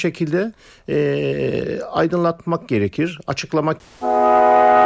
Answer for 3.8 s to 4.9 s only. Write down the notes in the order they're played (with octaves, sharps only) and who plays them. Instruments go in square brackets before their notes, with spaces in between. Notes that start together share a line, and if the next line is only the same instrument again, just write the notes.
[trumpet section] B3 F4 G#4 D#5 F#5